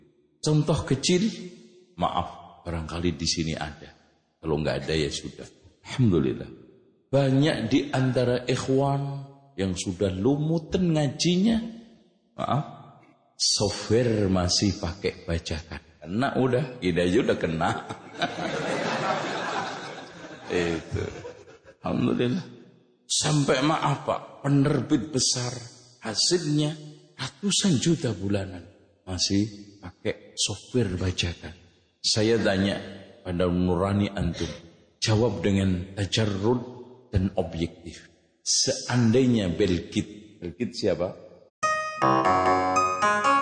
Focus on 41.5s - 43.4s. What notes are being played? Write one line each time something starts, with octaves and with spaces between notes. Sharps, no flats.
D#5
C2
F#2
F#2
D#6
G#3
C#4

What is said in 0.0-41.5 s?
Contoh kecil, maaf, barangkali di sini ada. Kalau nggak ada ya sudah. Alhamdulillah. Banyak di antara ikhwan yang sudah lumutan ngajinya, maaf, software masih pakai bajakan. Kena udah, ida udah kena. Itu. Alhamdulillah. Sampai maaf Pak, penerbit besar hasilnya ratusan juta bulanan masih pakai software bajakan. Saya tanya pada nurani antum, jawab dengan tajarrud dan objektif. Seandainya Belkit, Belkit siapa?